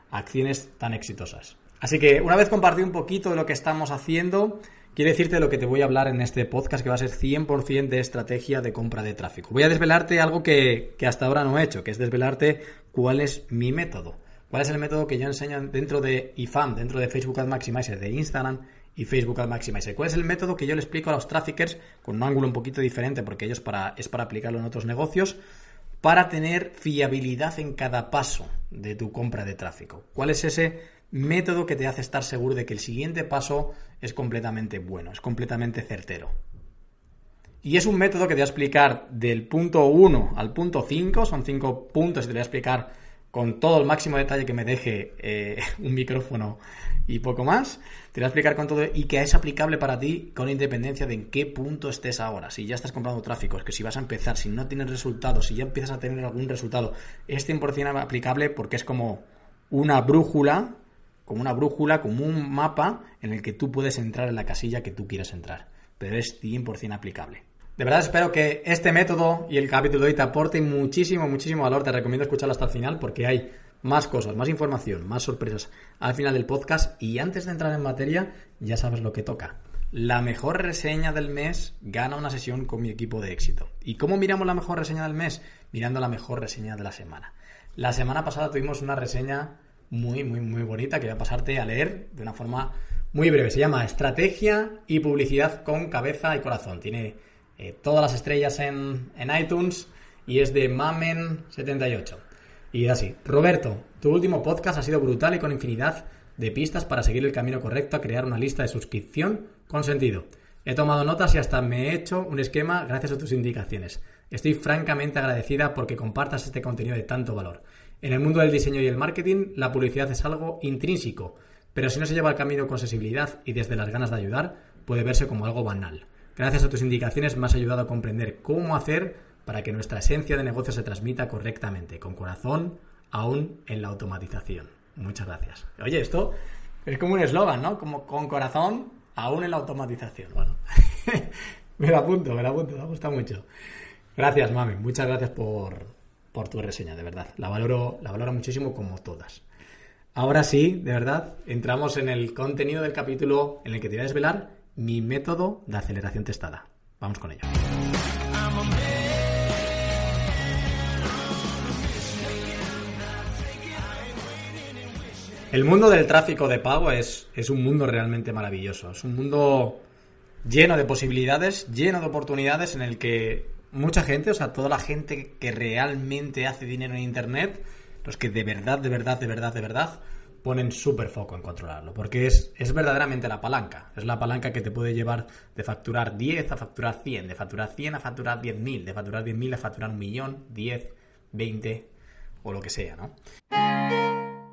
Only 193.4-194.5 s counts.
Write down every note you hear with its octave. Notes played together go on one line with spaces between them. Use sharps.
C#3 G#3 C#4 F4 G#4
A#4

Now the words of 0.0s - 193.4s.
acciones tan exitosas. Así que una vez compartido un poquito de lo que estamos haciendo, quiero decirte lo que te voy a hablar en este podcast, que va a ser 100% de estrategia de compra de tráfico. Voy a desvelarte algo que, que hasta ahora no he hecho, que es desvelarte cuál es mi método ¿Cuál es el método que yo enseño dentro de IFAM, dentro de Facebook Ad Maximizer, de Instagram y Facebook Ad Maximizer? ¿Cuál es el método que yo le explico a los traffickers con un ángulo un poquito diferente porque ellos para, es para aplicarlo en otros negocios? para tener fiabilidad en cada paso de tu compra de tráfico. ¿Cuál es ese método que te hace estar seguro de que el siguiente paso es completamente bueno, es completamente certero? Y es un método que te voy a explicar del punto 1 al punto 5, son 5 puntos y te voy a explicar con todo el máximo detalle que me deje eh, un micrófono y poco más. Te voy a explicar con todo y que es aplicable para ti con independencia de en qué punto estés ahora. Si ya estás comprando tráfico, es que si vas a empezar, si no tienes resultados, si ya empiezas a tener algún resultado, es 100% aplicable porque es como una brújula, como una brújula, como un mapa en el que tú puedes entrar en la casilla que tú quieras entrar. Pero es 100% aplicable. De verdad espero que este método y el capítulo de hoy te aporte muchísimo, muchísimo valor. Te recomiendo escucharlo hasta el final porque hay más cosas, más información, más sorpresas al final del podcast. Y antes de entrar en materia, ya sabes lo que toca. La mejor reseña del mes gana una sesión con mi equipo de éxito. ¿Y cómo miramos la mejor reseña del mes? Mirando la mejor reseña de la semana. La semana pasada tuvimos una reseña muy, muy, muy bonita que voy a pasarte a leer de una forma muy breve. Se llama Estrategia y Publicidad con Cabeza y Corazón. Tiene eh, todas las estrellas en, en iTunes y es de Mamen78. Y así, Roberto, tu último podcast ha sido brutal y con infinidad de pistas para seguir el camino correcto a crear una lista de suscripción con sentido. He tomado notas y hasta me he hecho un esquema gracias a tus indicaciones. Estoy francamente agradecida porque compartas este contenido de tanto valor. En el mundo del diseño y el marketing, la publicidad es algo intrínseco, pero si no se lleva el camino con sensibilidad y desde las ganas de ayudar, puede verse como algo banal. Gracias a tus indicaciones me has ayudado a comprender cómo hacer para que nuestra esencia de negocio se transmita correctamente, con corazón, aún en la automatización. Muchas gracias. Oye, esto es como un eslogan, ¿no? Como con corazón, aún en la automatización. Bueno, me lo apunto, me lo apunto, me gusta mucho. Gracias, mami. Muchas gracias por, por tu reseña, de verdad. La valoro, la valoro muchísimo como todas. Ahora sí, de verdad, entramos en el contenido del capítulo en el que te voy a desvelar mi método de aceleración testada. Vamos con ello. El mundo del tráfico de pago es, es, un mundo realmente maravilloso. Es un mundo lleno de posibilidades, lleno de oportunidades en el que mucha gente, o sea, toda la gente que realmente hace dinero en Internet, los que de verdad, de verdad, de verdad, de verdad, ponen súper foco en controlarlo, porque es, es verdaderamente la palanca. Es la palanca que te puede llevar de facturar 10 a facturar 100, de facturar 100 a facturar 10.000, de facturar 10.000 a facturar un millón, 10, 20 o lo que sea, ¿no?